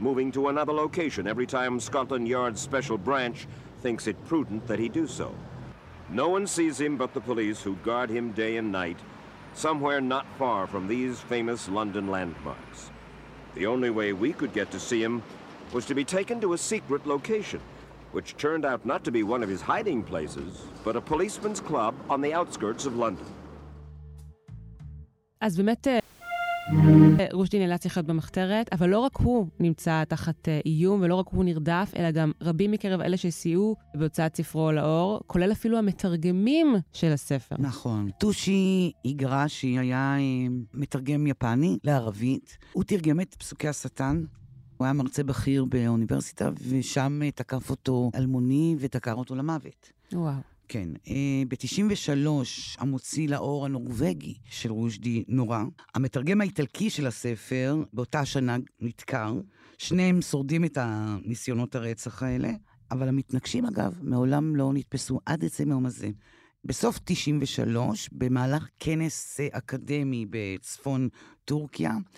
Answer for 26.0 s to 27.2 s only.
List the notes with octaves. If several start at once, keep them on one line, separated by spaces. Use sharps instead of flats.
F5
G2 D#3 D#4